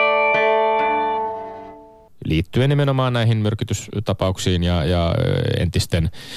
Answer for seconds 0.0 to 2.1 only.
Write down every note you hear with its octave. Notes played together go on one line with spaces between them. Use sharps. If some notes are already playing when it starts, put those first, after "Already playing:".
Already playing: A3 D5
A3
G2